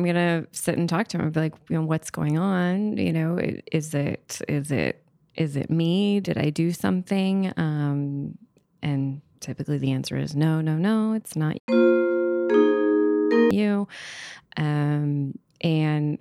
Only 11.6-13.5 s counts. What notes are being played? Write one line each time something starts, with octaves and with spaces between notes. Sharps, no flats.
A#3 F4 C5
A#3 D#4 G#4
A#3 D#4 A#4